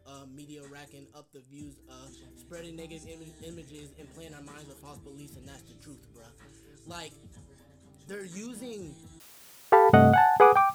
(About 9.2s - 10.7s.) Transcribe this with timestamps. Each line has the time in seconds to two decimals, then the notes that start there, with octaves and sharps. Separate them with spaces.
9.72 G4 A4 F5 A5 B5
9.93 G2 C3 A3 D#5 F#5
10.14 F#5 G#5 A5
10.40 G#4 B4 F#5 G#5 D6 D#6
10.56 G5 D6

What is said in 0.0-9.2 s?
Uh, media racking up the views. Uh, spreading negative Im- images and playing our minds with false beliefs, and that's the truth, bruh. Like, they're using